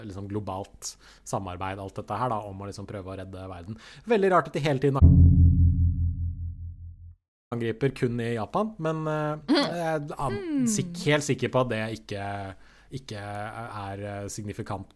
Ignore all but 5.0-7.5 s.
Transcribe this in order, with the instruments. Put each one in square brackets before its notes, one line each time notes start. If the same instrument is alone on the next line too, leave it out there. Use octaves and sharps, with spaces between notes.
[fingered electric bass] E1 F2 C#3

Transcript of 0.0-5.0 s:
liksom globalt samarbeid alt dette her da, om å liksom prøve å redde verden. Veldig rart at de hele tiden